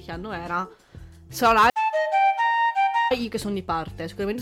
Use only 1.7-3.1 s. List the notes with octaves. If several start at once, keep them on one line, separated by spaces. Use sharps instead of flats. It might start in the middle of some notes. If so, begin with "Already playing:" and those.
A5
D#5
G5
A#5
G5
A#5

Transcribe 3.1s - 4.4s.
io che sono di parte. Sicuramente